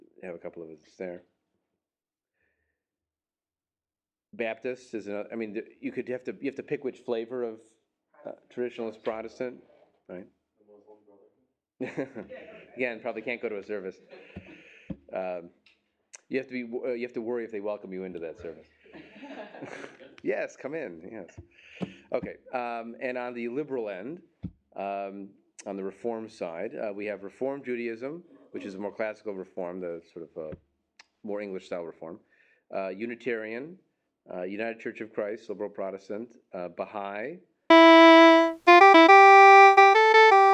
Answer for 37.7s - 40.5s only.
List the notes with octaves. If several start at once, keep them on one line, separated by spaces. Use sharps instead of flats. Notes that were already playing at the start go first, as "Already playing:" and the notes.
Already playing: E4
F4
G4
E4
G4
G4
A4
A4
G4